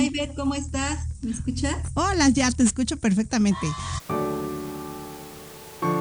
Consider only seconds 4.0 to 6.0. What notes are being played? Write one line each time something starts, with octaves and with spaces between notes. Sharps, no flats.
D#2 D3 F#3 A3 D4 D6
D3 F3 C#6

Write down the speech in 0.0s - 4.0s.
Hola, ¿cómo estás? ¿Me escuchas? Hola, ya te escucho perfectamente.